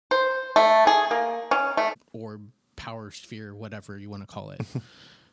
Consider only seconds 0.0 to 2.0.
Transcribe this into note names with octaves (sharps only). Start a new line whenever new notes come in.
C5
A3
G#4
A#3
C#4
A3